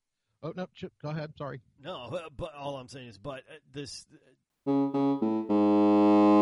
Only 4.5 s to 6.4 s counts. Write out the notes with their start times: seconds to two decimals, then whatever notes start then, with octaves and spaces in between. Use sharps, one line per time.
4.66 C#3
4.94 C#3
5.21 A2
5.49 G#2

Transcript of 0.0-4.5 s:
oh, no, go ahead. Sorry. No, but all I'm saying is, but uh, this, uh,